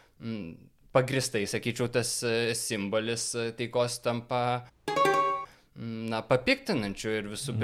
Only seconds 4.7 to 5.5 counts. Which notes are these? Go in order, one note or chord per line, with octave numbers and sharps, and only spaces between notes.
G#4
C#5
G4
C#5